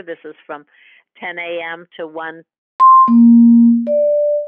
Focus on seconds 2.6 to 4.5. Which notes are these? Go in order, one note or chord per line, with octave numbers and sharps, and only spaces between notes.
C6
A#3
D5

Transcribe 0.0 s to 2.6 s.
This is from 10 a.m. to 1